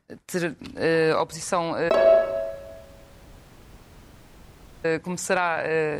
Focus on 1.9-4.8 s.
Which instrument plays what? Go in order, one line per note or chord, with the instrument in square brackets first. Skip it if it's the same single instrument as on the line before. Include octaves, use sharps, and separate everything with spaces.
[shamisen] C#5 E5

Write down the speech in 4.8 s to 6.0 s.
começará